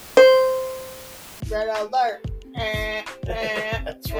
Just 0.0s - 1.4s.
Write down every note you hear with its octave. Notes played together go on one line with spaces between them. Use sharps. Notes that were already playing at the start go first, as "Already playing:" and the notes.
C5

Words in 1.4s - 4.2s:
Red alert. Eh, eh, That's eh.